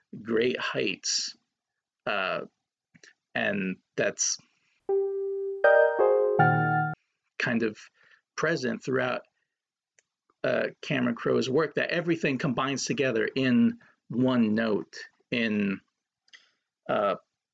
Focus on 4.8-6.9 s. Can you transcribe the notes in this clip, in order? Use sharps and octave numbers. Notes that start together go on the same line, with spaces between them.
G4
A#4 D5 D#5 G5 A#5 G6
F#4 G#4 C5
A#2 D#3 F#5 G5 F6 A6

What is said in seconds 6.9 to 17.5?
kind of present throughout uh Cameron Crowe's work that everything combines together in one note in uh